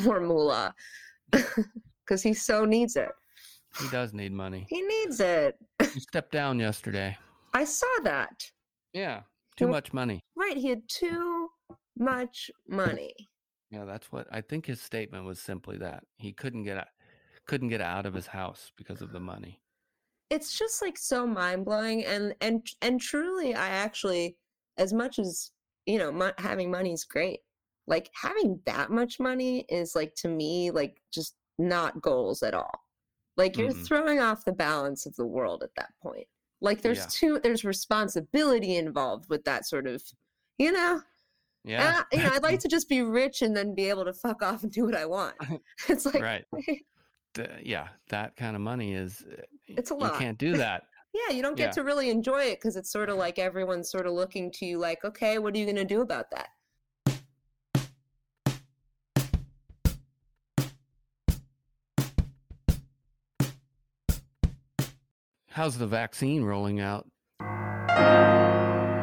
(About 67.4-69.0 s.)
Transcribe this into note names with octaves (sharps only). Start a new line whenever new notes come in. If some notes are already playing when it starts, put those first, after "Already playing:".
Already playing: G#1 G#2 F3
F5
G#1 G#2 F3 C4 D#5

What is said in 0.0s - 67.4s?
more moolah because he so needs it. He does need money. He needs it. he stepped down yesterday. I saw that. Yeah, too much money. Right, he had too much money. Yeah, that's what I think his statement was simply that. He couldn't get out, couldn't get out of his house because of the money. It's just like so mind-blowing and and and truly I actually as much as, you know, mo- having money is great. Like having that much money is like to me like just not goals at all. Like you're Mhm. throwing off the balance of the world at that point. Like there's Yeah. too there's responsibility involved with that sort of, you know. Yeah, I- you know, I'd like to just be rich and then be able to fuck off and do what I want. It's like right. The- yeah, that kind of money is. uh, It's a lot. You can't do that. Yeah, you don't get Yeah. to really enjoy it because it's sort of like everyone's sort of looking to you like, okay, what are you going to do about that? How's the vaccine rolling out